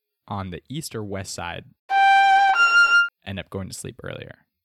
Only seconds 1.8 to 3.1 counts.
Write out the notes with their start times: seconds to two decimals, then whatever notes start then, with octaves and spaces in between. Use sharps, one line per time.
1.92 G5
2.56 F6